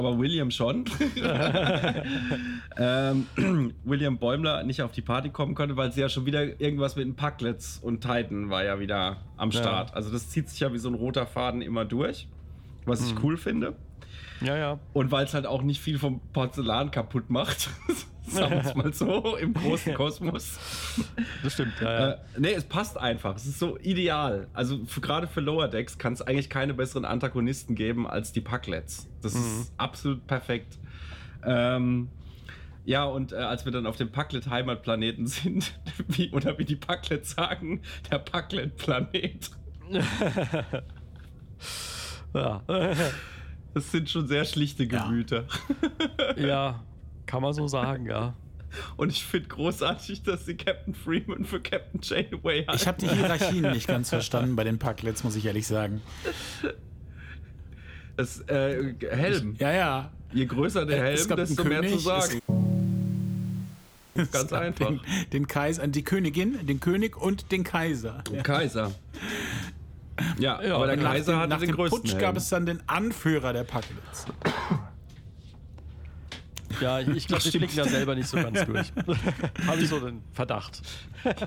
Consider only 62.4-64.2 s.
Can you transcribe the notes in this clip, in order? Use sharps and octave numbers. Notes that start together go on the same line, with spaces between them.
F2 A2 D3 F#3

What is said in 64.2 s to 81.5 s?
es- es Ganz gab einfach. Den, den Kaiser, die Königin, den König und den Kaiser. Kaiser. Ja, Ja, aber der nach Kaiser nach den dem größten Putsch Helm. gab es dann den Anführer der Packlets. Ja, ich, ich glaube, die blicken da selber nicht so ganz durch. Habe ich so den Verdacht.